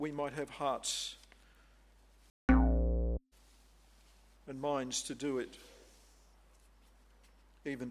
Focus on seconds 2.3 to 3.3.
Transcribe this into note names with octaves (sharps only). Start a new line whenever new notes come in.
A#1 C4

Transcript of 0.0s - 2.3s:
we might have hearts